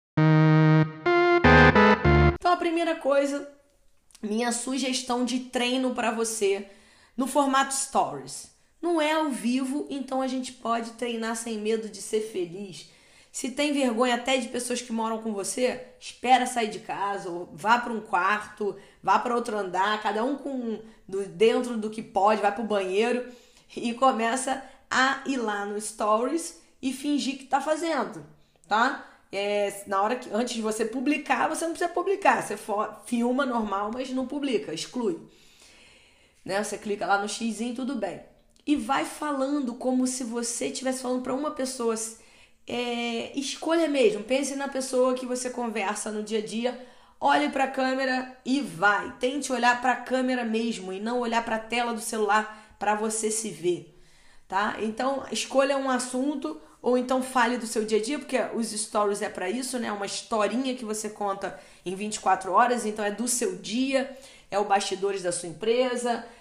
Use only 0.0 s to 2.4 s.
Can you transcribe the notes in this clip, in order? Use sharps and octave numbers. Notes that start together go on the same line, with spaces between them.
D#3
F4
D#2 B3 G#4 C5 G5 A5
G#3 A4 B4
D2 F4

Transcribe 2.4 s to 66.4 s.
Então a primeira coisa minha sugestão de treino para você no formato stories. Não é ao vivo, então a gente pode treinar sem medo de ser feliz. Se tem vergonha até de pessoas que moram com você, espera sair de casa, ou vá para um quarto, vá para outro andar, cada um com do, dentro do que pode, vai para o banheiro e começa a ir lá no stories e fingir que está fazendo, tá? É, na hora que antes de você publicar, você não precisa publicar, você for, filma normal, mas não publica, exclui. Né? Você clica lá no X tudo bem. E vai falando como se você estivesse falando para uma pessoa. É, escolha mesmo, pense na pessoa que você conversa no dia a dia, olhe para a câmera e vai. Tente olhar para a câmera mesmo e não olhar para a tela do celular para você se ver, tá? Então, escolha um assunto ou então fale do seu dia a dia, porque os stories é para isso, né? Uma historinha que você conta em 24 horas, então é do seu dia, é o bastidores da sua empresa,